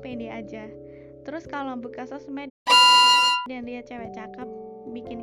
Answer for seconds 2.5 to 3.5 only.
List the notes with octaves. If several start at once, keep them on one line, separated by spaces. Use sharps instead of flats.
B5 F6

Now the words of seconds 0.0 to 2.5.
pede aja. Terus kalau buka sosmed